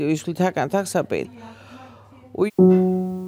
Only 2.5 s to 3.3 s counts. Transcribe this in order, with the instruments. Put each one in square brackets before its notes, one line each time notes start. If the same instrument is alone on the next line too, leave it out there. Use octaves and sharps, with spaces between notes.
[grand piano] F#3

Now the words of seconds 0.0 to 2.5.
og jeg skulle takke en taxabil. Og